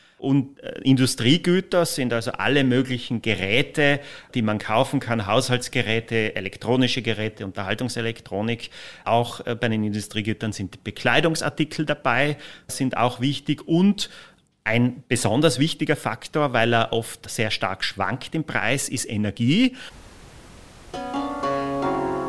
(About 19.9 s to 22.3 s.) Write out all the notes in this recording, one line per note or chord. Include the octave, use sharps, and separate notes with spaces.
B3 C#4
C#4 D4 F5
C#3 B4 C#5
F#3 C4 E4 F5